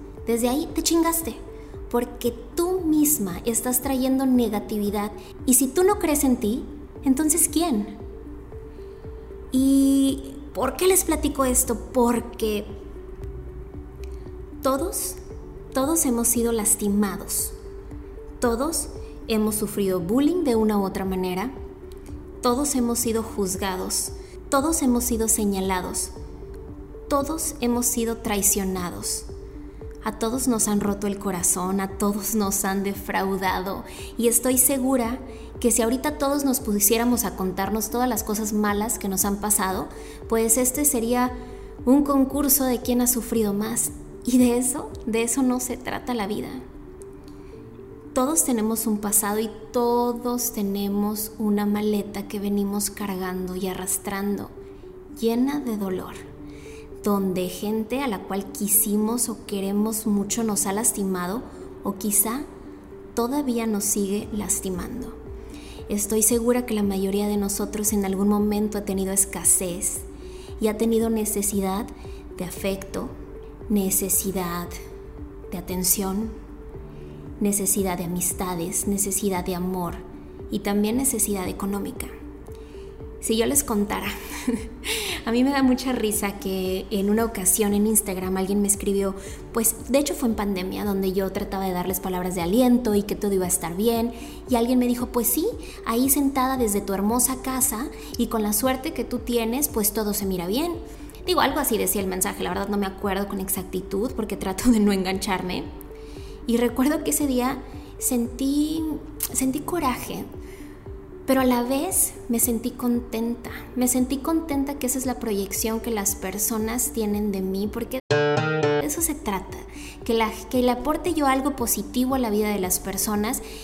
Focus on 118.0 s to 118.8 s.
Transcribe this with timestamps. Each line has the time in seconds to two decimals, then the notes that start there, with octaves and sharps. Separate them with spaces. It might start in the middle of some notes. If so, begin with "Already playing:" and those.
118.11 D3
118.37 D#3
118.63 D3